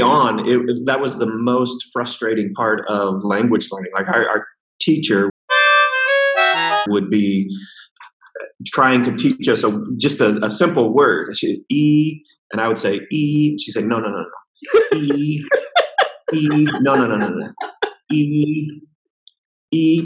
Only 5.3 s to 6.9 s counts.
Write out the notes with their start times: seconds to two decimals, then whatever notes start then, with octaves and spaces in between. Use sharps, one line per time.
5.50 C5 D5
5.92 C5
6.08 C#5
6.36 F#4 E5 G5
6.55 E3 A#5
6.71 G#4 D#5